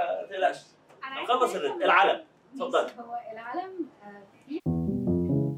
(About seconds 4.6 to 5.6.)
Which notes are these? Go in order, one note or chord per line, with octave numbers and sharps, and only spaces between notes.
E2
B2 G3
F2
C#3 E3 G#3